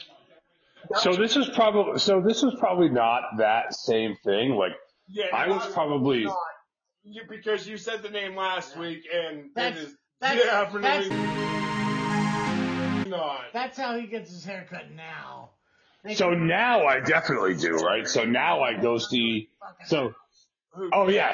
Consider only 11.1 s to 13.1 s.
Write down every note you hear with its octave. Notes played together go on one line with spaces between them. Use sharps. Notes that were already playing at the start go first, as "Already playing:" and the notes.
Already playing: C3 D#3 G#3 A#5
C6
A#5
G#5
G#2 F3 G#3 C4